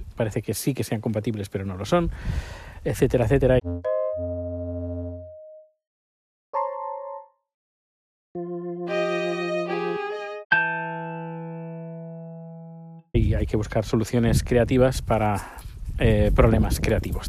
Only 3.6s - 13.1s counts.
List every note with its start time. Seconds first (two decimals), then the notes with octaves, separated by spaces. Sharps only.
3.64 F2
3.85 C5 D#5
4.15 F2
6.53 C5 C#5 A5 A#5 C6
8.35 F3 F4
8.88 G4 D#5
9.70 G4 G#4
10.12 D#5
10.52 E3 A5 G6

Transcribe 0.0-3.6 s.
parece que sí que sean compatibles pero no lo son etcétera, etcétera,